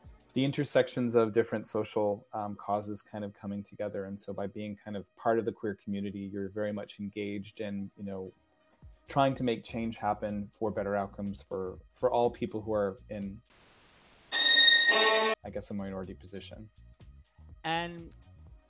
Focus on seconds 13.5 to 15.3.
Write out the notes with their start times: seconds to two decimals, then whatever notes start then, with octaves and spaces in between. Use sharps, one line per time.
14.34 A#6
14.91 A3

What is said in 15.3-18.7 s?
I guess, a minority position. And